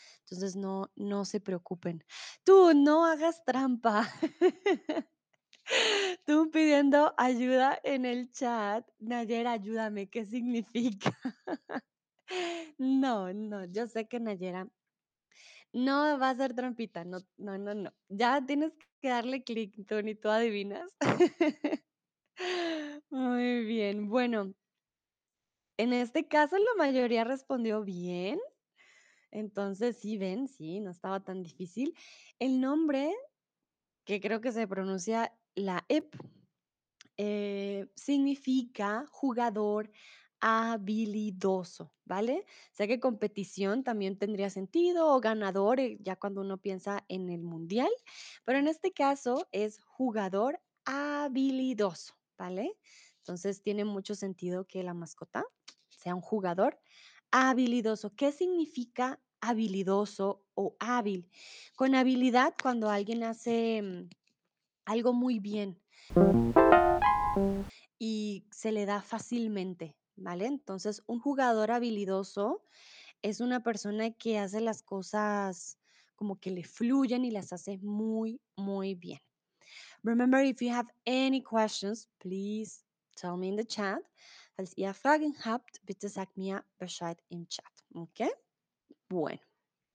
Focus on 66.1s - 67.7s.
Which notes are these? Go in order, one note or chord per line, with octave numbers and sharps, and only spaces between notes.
F3 G3
A#2
E4 G4 A4 C5 A5
F4 D#5 F5 F#5 A5
G#5 B5 C6
G3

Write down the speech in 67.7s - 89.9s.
y se le da fácilmente, ¿vale? Entonces, un jugador habilidoso es una persona que hace las cosas como que le fluyen y las hace muy, muy bien. Remember, if you have any questions, please tell me in the chat. Falls ihr Fragen habt, bitte sagt mir Bescheid Chat, ¿ok? Bueno,